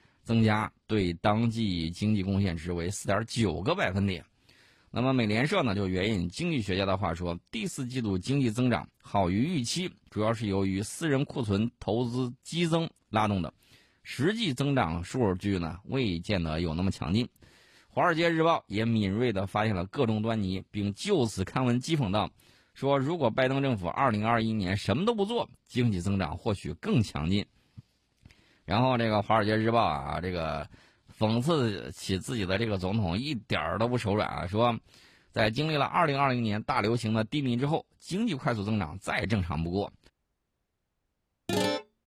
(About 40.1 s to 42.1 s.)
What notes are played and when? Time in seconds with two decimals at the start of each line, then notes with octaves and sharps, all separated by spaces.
41.49 F4
41.53 G#4
41.57 D4
41.60 C4
41.64 A4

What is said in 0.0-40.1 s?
增加对当季经济贡献值为四点九个百分点。那么美联社呢就援引经济学家的话说，第四季度经济增长好于预期，主要是由于私人库存投资激增拉动的，实际增长数据呢未见得有那么强劲。华尔街日报也敏锐地发现了各种端倪，并就此刊文讥讽道：说如果拜登政府二零二一年什么都不做，经济增长或许更强劲。然后这个《华尔街日报》啊，这个讽刺起自己的这个总统一点儿都不手软啊，说在经历了二零二零年大流行的低迷之后，经济快速增长再正常不过。